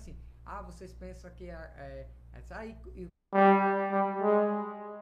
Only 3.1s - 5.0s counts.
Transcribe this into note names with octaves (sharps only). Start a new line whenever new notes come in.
G3
G3
G#3